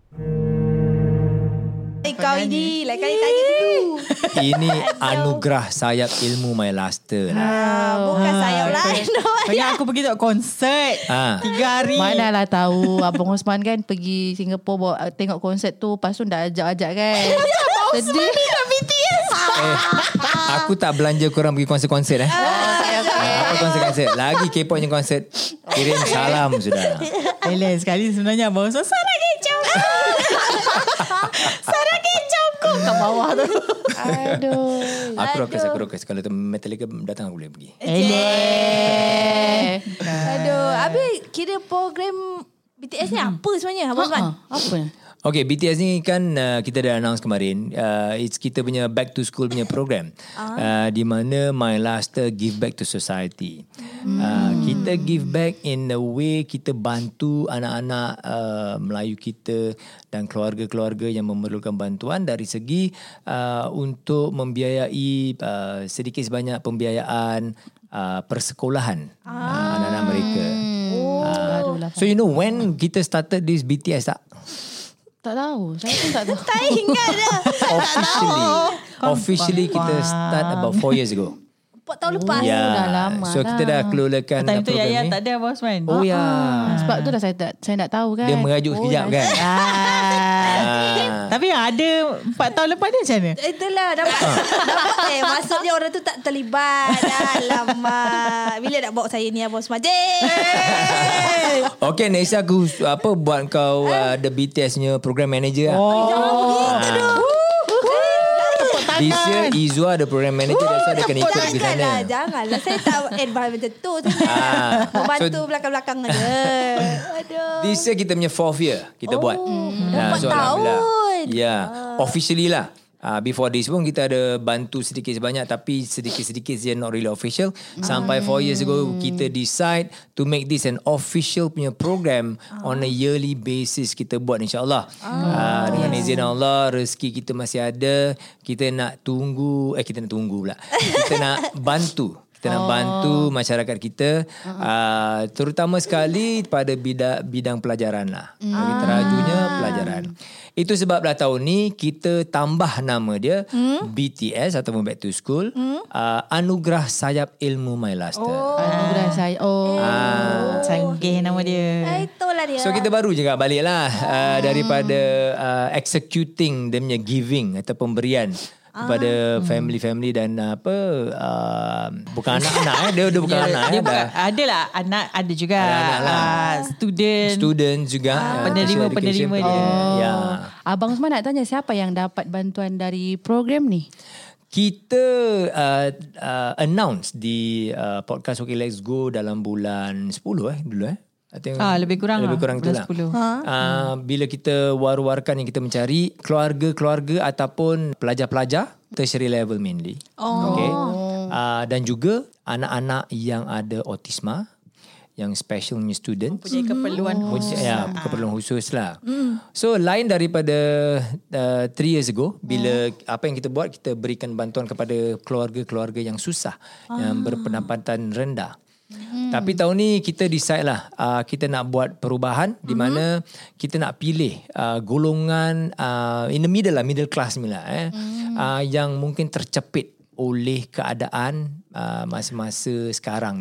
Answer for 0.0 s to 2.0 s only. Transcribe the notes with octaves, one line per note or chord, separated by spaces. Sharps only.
A1 A2 D#3